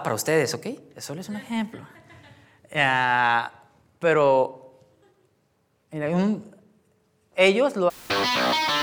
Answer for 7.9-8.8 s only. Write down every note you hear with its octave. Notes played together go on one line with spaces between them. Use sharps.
G2
B3
B1
D#4
D3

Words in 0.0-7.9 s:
para ustedes, ¿ok? Eso es un ejemplo. Eh, pero ellos lo